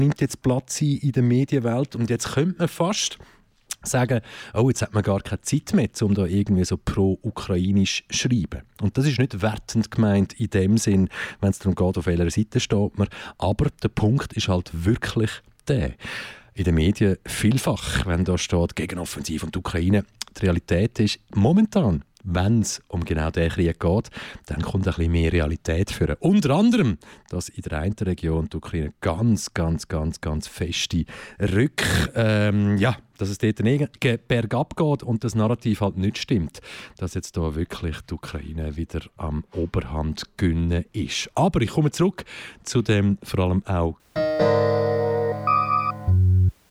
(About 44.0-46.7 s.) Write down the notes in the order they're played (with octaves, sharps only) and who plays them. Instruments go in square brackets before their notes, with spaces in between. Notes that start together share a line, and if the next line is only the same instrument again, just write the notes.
[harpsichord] D#3
[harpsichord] G#2 D3 D4 [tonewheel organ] A#4
[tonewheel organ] D6 D#6
F#2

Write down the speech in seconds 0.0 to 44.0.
nimmt jetzt Platz in der Medienwelt und jetzt könnte man fast sagen, oh, jetzt hat man gar keine Zeit mehr, um da irgendwie so pro-ukrainisch zu schreiben. Und das ist nicht wertend gemeint in dem Sinn, wenn es darum geht, auf welcher Seite steht man. Aber der Punkt ist halt wirklich der in den Medien vielfach, wenn da steht Gegenoffensiv und Ukraine. Die Realität ist momentan, wenn es um genau diesen Krieg geht, dann kommt ein bisschen mehr Realität für. Unter anderem, dass in der einen Region die Ukraine ganz, ganz, ganz, ganz feste Rück, ähm, ja, dass es dort bergab geht und das Narrativ halt nicht stimmt, dass jetzt da wirklich die Ukraine wieder am Oberhand gönnen ist. Aber ich komme zurück zu dem vor allem auch